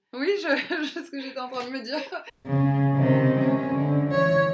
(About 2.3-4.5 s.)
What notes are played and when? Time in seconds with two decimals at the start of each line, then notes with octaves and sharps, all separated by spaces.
2.46 C#3
2.94 C3 D#3
3.40 C#4
3.71 D3
4.11 E3 C#5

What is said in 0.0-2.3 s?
Oui, je, je- ce que j'étais en train de me dire.